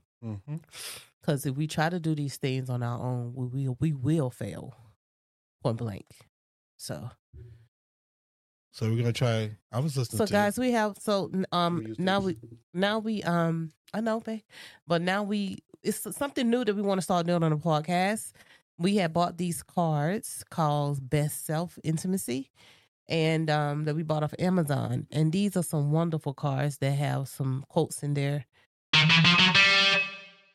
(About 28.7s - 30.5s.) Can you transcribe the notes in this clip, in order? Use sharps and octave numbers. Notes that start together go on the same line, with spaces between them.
D#3
E3
F3
F#3
G3